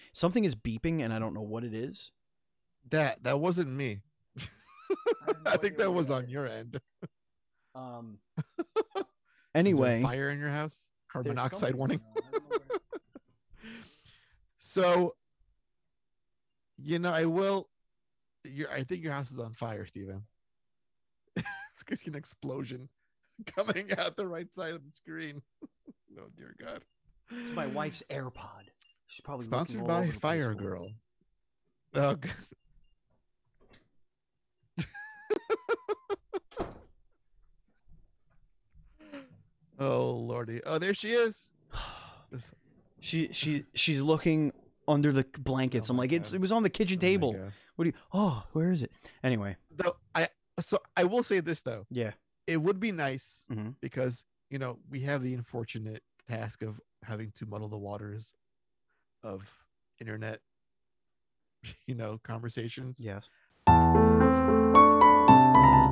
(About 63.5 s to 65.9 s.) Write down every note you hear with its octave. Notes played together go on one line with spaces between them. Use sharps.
E2 A5
A3
C4
A3
D4 C#6
D4 B5
C3 A5
C#2 B5
A#5
A5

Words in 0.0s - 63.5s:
Something is beeping, and I don't know what it is. That that wasn't me. have no I think that was on your end. Um. there Anyway, fire in your house, carbon there's monoxide warning. going on. I don't know where- So, you know, I will. Your, I think your house is on fire, Steven. it's because an explosion coming out the right side of the screen. oh dear God! It's my wife's AirPod. She's probably Sponsored by over Fire. Girl. Oh, oh lordy! Oh, there she is. She she she's looking under the blankets. Oh I'm like, it's it was on the kitchen oh table. God. what do you? Oh, where is it? Anyway, Though I so I will say this though, yeah. it would be nice Mhm. because you know we have the unfortunate task of having to muddle the waters of internet, you know, conversations Yes.